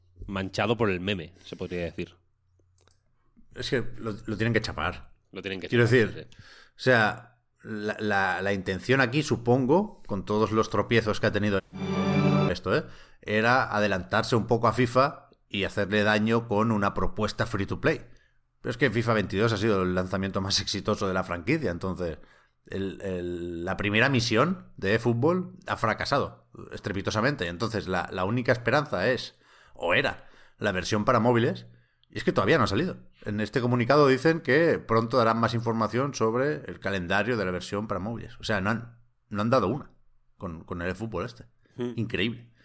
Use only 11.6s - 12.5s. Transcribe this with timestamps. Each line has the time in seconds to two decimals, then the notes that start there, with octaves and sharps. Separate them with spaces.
11.71 F#2 D3 G3 D6
12.04 E6